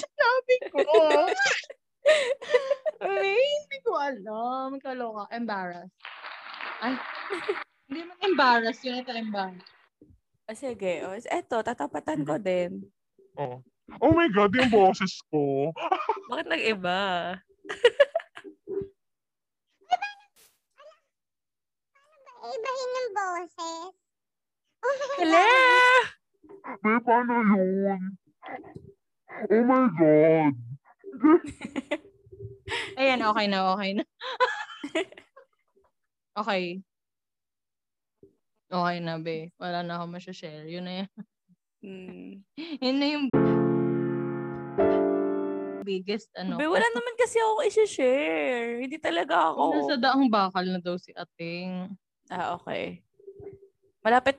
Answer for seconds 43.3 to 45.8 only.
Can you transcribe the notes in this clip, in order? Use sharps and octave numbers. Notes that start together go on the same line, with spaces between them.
C#3 F3 A3
G3 D4 F4 A4 E5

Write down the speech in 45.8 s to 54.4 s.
biggest, ano. Be, wala naman kasi ako i-share. Hindi talaga ako. Nasa daang bakal na daw si ating. Ah, okay. Malapit